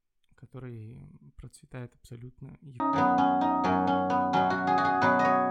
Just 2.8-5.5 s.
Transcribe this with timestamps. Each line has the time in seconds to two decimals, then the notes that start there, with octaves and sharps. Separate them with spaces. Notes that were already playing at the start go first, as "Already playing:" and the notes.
Already playing: C#4 D#4
2.93 F#2 F#3 B3
3.18 C#4
3.41 D#4
3.64 F#2 F#3 C#4
3.87 C#4
4.10 B3
4.33 B2 F#3 C#4
4.50 F#4
4.67 G#4
4.78 F#4
4.85 G#4
5.02 B2 F#3 B4
5.19 D#5
5.25 C#5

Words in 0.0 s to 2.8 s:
который процветает абсолютно и